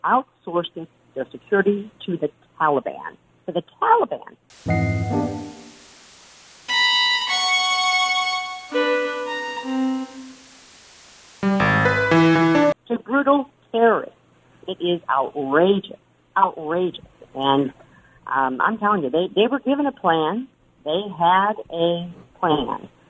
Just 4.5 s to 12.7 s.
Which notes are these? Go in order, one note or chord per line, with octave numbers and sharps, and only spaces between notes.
F2 G#2 E3 D#5 F#5 C7
A#3 B3 D4 G4
A#5 B5
F#5 C#6
D4 B4
A#5
C4
G3
G#1
B4
E3
E3
D4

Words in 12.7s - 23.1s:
to brutal terrorists. It is outrageous, outrageous. And um, I'm telling you, they, they were given a plan. They had a plan,